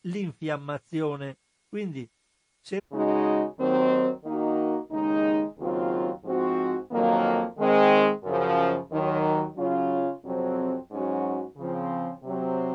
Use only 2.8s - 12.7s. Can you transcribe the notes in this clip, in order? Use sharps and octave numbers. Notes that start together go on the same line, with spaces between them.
C#3 G#3 D#4 F#4
D#2 D#3 F#3 C4
D#3 A#3 D#4 F#4
D#2 C#3 G#3 D#4
D#2 C#3 F#3 C4 F4
G#2 F3 C4 F#4
F2 D#3 F#3 A#3
D#3 G#3 C4
F#2 C#3 F3
D#2 D#3 F#3
C#3 F#3 C#4 F4
F2 C3 F#3 C4
G#2 F#3 C#4 F#4
C#3 F3 C4
C3 F#3 C4